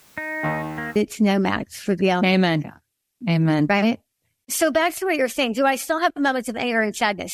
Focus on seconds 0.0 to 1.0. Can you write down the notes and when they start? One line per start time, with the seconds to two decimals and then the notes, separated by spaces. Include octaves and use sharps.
0.18 D#4
0.43 D#2 D#3
0.78 A#3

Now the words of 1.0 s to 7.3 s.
it's no match for the. Amen. Amen. Right? So back to what you're saying. Do I still have moments of anger and sadness?